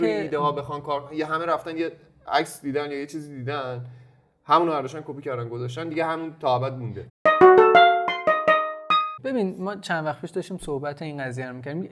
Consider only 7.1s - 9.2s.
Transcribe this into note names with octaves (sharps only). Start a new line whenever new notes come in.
D#5
F#4
A4
F5
C6
D#5
D#5
D#6